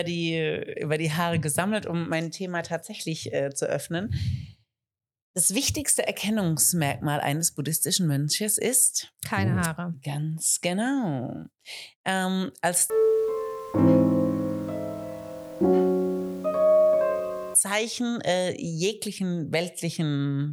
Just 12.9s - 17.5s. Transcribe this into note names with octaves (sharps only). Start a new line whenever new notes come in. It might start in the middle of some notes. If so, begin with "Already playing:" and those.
Already playing: A4 C#5
C5
G#2 E3 C4 C#5
E5
F#3 C#4 F#4
D#5
C#5
C#5
C5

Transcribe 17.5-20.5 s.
Zeichen äh, jeglichen weltlichen